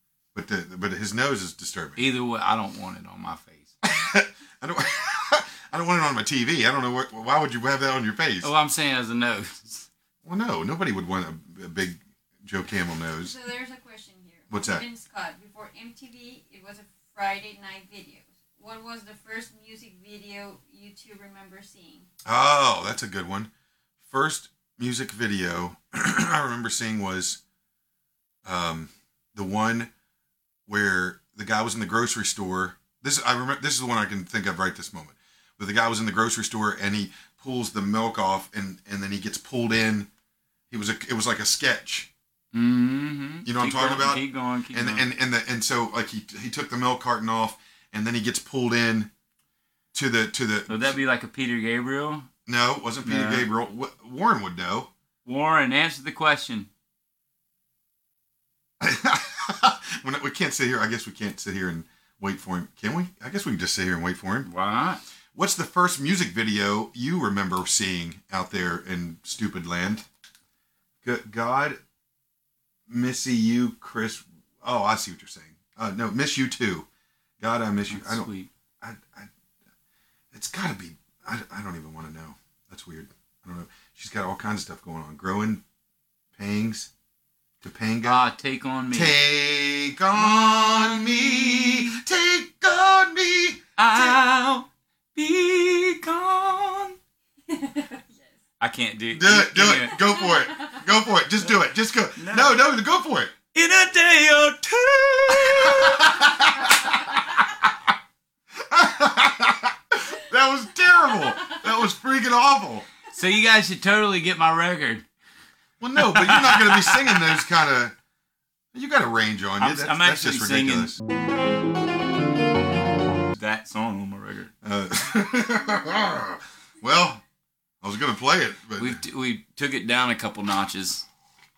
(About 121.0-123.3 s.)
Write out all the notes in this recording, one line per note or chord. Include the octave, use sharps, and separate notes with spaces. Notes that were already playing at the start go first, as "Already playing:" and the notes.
Already playing: A2
E3 B3
E3 C#4
C4
G#3
E3
F#4
E3
F4
C4 F#4
F#4
D3 F4
A#3 F4
F#2 F#4
F3 F4
D3 F4
F#4
F#2 F4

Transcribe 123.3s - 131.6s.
that song on my record. Uh, well, I was going to play it, but We we took it down a couple notches.